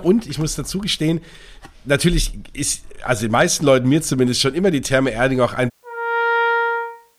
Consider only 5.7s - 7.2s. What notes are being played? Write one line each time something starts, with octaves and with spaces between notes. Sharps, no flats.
A#4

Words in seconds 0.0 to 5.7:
und ich muss dazu gestehen, natürlich ist, also den meisten Leuten, mir zumindest, schon immer die Therme Erding auch ein